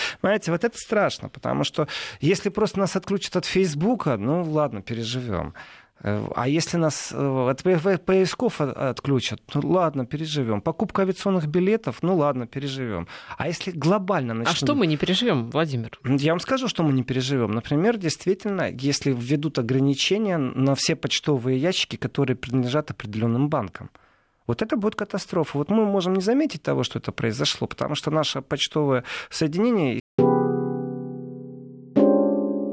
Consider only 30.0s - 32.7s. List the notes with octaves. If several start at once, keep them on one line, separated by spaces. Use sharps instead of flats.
C#3 F3 B3 G4 G#4 B4
G#3 C#4 D4 F4 G4 C5